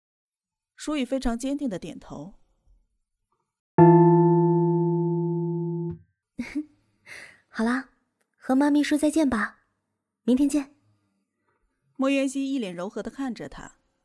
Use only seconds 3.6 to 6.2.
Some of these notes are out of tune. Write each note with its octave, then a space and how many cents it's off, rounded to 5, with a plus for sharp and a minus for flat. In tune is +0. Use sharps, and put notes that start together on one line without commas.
E3 +0 F4 -20 A5 +0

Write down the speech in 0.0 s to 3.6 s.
舒雨非常坚定的点头。